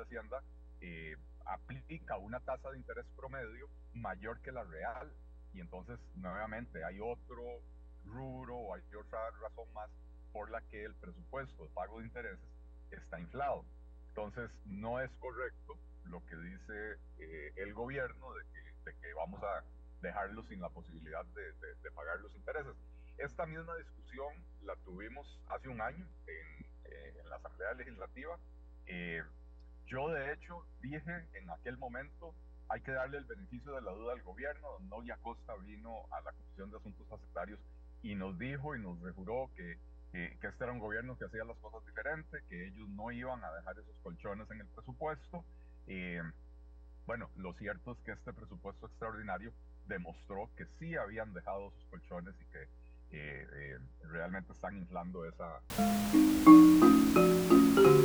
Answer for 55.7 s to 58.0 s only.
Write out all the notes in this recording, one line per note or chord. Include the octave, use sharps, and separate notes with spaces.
G#3
C4 D#4
F3 D#4
A3 C#4 F4
F3 F#4
A3 C#4 F4
G4
D3 F#4